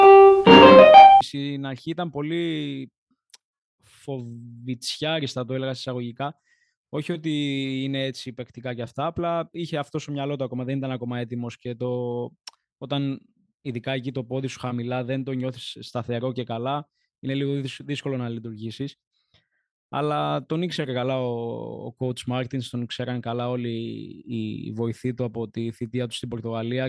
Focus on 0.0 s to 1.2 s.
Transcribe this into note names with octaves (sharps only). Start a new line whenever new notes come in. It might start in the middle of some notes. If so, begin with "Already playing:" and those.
Already playing: G4
G2 G3 C4 A#4
C5
D#5
G5